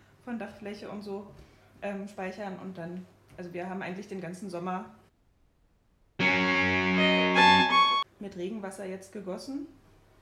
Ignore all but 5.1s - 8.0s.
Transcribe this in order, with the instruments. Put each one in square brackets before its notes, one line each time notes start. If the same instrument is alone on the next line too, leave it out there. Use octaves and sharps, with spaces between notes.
[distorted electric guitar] F#3 C#4
[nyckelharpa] D#5
G#5 A5
C#6